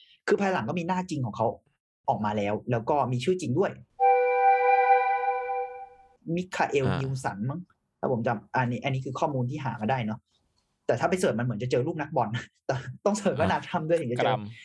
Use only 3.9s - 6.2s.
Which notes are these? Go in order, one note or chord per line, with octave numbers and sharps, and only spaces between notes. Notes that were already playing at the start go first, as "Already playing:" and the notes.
B4 G5